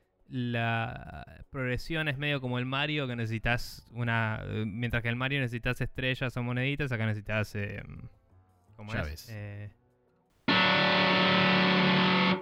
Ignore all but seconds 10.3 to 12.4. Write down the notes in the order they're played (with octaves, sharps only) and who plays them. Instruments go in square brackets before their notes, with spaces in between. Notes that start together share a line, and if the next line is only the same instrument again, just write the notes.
[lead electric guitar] F#3 D4